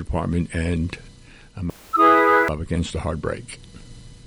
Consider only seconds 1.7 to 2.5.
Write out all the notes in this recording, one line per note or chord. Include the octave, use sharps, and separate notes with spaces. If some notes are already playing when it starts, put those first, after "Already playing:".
E6
E4 G#4 B4 D#6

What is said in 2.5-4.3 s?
up against a hard break.